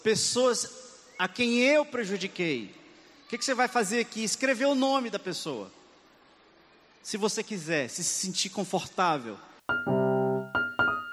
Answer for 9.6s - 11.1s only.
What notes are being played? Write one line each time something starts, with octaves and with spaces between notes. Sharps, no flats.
F6
C3 G3
F6
F6
D#6